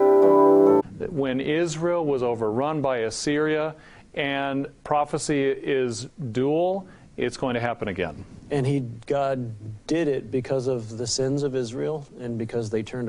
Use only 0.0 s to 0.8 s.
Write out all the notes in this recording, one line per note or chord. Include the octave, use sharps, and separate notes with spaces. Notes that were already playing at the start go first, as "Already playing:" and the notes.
Already playing: C3 D4 E4 G4
G2 E3 G3
A2 A4